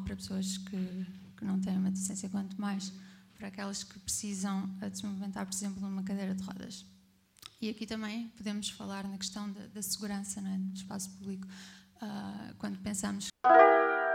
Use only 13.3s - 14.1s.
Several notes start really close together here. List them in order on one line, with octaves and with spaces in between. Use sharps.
B3 E4 A#4 G4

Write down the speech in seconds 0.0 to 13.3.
para pessoas que, que não têm uma deficiência, quanto mais para aquelas que precisam de se movimentar, por exemplo, numa cadeira de rodas. E aqui também podemos falar na questão da, da segurança é? no espaço público. Uh, quando pensamos,